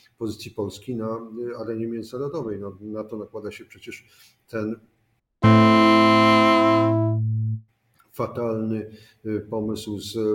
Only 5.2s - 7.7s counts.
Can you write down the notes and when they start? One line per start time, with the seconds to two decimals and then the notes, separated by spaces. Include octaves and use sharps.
5.44 A2 C4 E4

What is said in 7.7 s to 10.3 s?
fatalny y, pomysł z